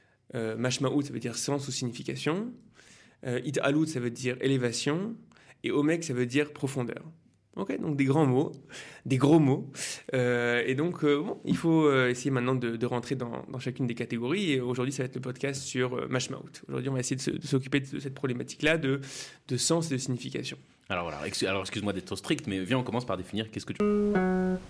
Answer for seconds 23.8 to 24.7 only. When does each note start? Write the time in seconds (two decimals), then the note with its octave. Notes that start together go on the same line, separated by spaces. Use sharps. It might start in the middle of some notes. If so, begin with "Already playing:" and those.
Already playing: G#3
24.15 F#3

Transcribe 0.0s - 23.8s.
mashmaout, ça veut dire sens ou signification. It Alut, ça veut dire élévation. Et Omek, ça veut dire profondeur. Ok, donc des grands mots, des gros mots. Euh, et donc, euh, il faut euh, essayer maintenant de, rentrer dans, chacune des catégories. Et aujourd'hui, ça va être le podcast sur Mashmouth. Aujourd'hui, on va essayer de, s'occuper de, cette problématique-là de, de sens et de signification. Alors voilà, alors excuse-moi d'être strict, mais viens, on commence par définir qu'est-ce que tu